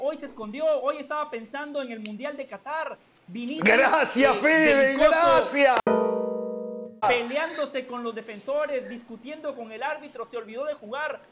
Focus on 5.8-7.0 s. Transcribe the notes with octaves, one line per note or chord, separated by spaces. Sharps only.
G3 A3 A#4 B4 D#5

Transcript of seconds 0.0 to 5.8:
Hoy se escondió, hoy estaba pensando en el Mundial de Qatar gracias, Fede, gracias.